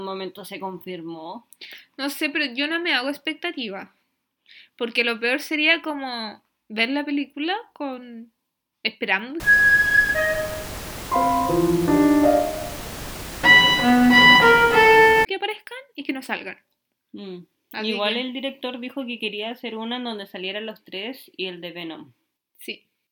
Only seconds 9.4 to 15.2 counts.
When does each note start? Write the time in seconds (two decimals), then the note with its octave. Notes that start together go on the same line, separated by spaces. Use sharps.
9.45 G#6
10.14 D#5
11.12 C4 F5 B5 C6
11.49 E3 F3
11.88 D4 D#4 G4
12.23 D5 D#5 F5
13.44 B5
13.82 B3
14.12 B5
14.42 A#4
14.72 A4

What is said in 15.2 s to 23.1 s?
que aparezcan y que no salgan. Mm. Igual que- el director dijo que quería hacer una en donde salieran los tres y el de Venom. Sí.